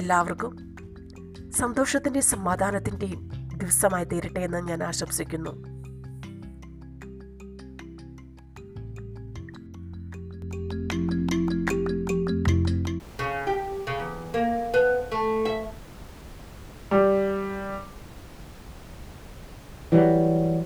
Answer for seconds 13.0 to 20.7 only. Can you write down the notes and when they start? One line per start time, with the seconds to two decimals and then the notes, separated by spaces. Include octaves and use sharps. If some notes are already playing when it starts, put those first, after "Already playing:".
13.19 C#3
13.47 G4
13.87 C#3
14.00 E2
14.34 A#3
14.74 B3
15.12 A3
15.45 E5
16.91 G3
19.92 E3 F#3 G3